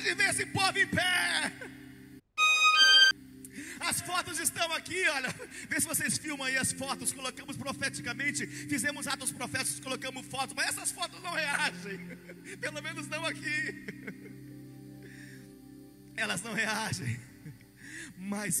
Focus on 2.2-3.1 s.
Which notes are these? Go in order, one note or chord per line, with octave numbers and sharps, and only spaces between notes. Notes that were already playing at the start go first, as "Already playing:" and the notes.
D#6
G6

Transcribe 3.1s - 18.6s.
As fotos estão aqui, olha. Vê se vocês filmam aí as fotos. Colocamos profeticamente. Fizemos atos proféticos, colocamos fotos. Mas essas fotos não reagem. Pelo menos não aqui. Elas não reagem. Mas